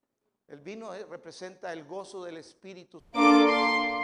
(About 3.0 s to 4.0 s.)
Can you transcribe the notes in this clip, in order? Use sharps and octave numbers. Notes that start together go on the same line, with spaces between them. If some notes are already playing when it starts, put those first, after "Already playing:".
A#3 D4 F4 A4 D6
C6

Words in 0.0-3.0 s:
El vino eh, representa el gozo del Espíritu